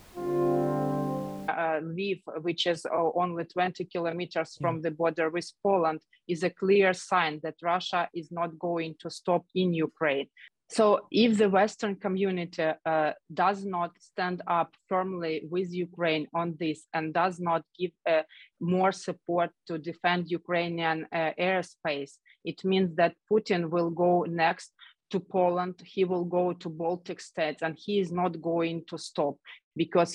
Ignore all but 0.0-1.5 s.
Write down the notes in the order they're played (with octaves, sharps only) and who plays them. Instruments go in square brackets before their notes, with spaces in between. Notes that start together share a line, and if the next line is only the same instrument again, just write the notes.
[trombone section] D3 G3 C4 F4